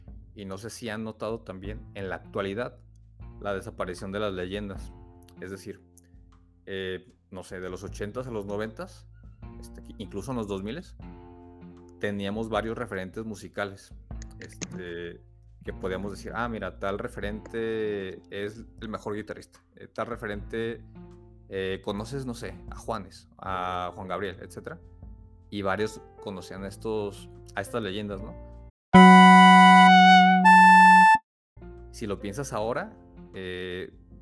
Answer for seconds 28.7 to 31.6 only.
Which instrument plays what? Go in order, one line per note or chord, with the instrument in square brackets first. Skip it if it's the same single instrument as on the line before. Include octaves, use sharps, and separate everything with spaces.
[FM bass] F#3 [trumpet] F#5 [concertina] B5
[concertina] A5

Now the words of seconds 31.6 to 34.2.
Si lo piensas ahora, eh,